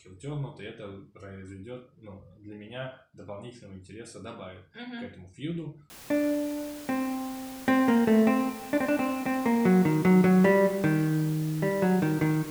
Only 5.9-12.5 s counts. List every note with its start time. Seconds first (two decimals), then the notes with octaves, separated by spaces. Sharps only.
6.10 D4
6.89 C4
7.68 C4
7.88 A#3
8.07 A3
8.27 C4
8.73 D4
8.80 C4
8.88 D4
8.99 C4
9.26 C4
9.46 A#3
9.65 F#3
9.85 D#3
10.05 F#3
10.24 F#3
10.44 G3
10.84 D#3
11.62 G3
11.82 F#3
12.02 D#3
12.21 D#3